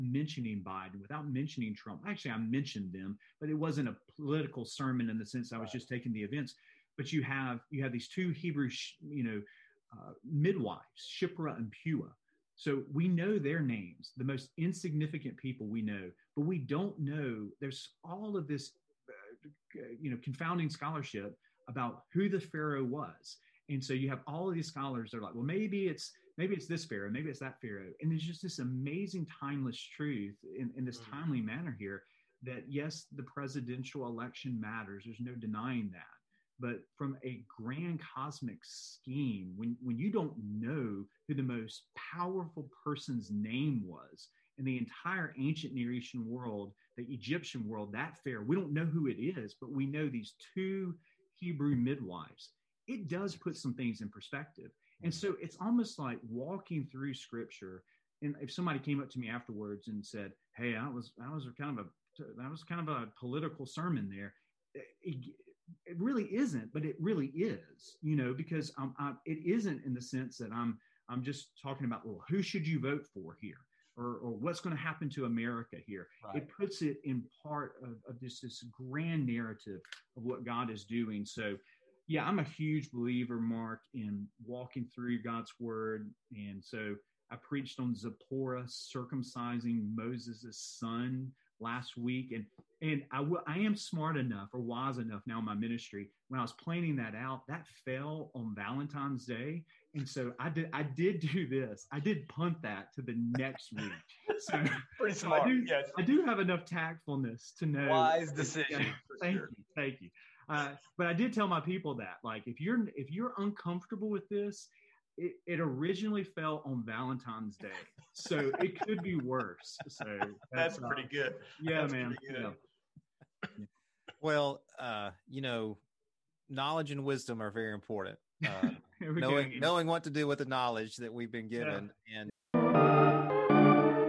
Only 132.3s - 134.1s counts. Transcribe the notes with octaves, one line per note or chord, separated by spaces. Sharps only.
E3 A#3 B3 D5
D3 D#4 G4 A4 F5 D#6
G#4 C5
D3 G#3 D4 F4 F#5 D6
D#4 A4